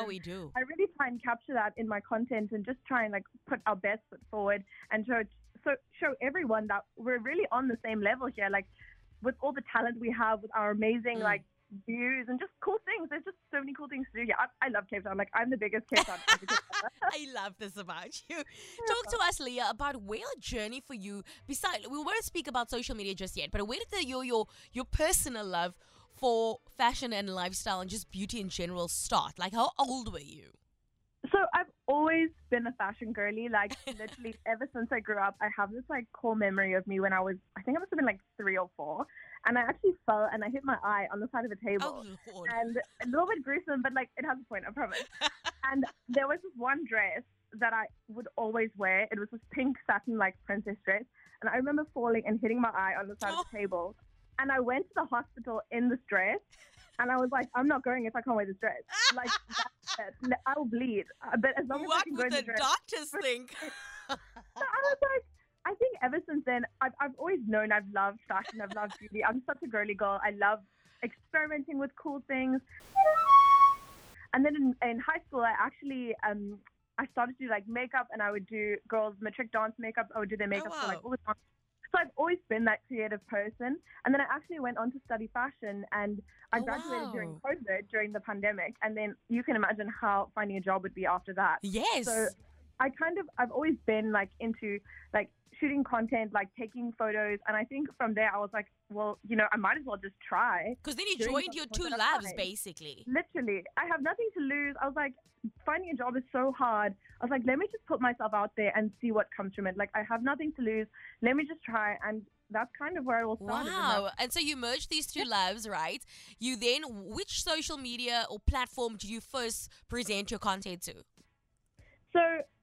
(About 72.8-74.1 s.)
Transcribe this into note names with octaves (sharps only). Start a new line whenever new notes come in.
G5
D#5
E6
C#6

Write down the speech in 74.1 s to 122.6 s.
And then in, in high school, I actually um, I started to do like makeup, and I would do girls' matric dance makeup. I would do their makeup for wow. like all the time. So I've always been that creative person. And then I actually went on to study fashion, and I Oh, graduated wow. during COVID, during the pandemic. And then you can imagine how finding a job would be after that. Yes. So I kind of I've always been like into like shooting content, like taking photos, and I think from there I was like, well, you know, I might as well just try. Because then you joined your two I labs, basically. Literally, I have nothing to lose. I was like, finding a job is so hard. I was like, let me just put myself out there and see what comes from it. Like, I have nothing to lose. Let me just try, and that's kind of where it all started. Wow. And so you merged these two labs, right? You then, which social media or platform did you first present your content to? So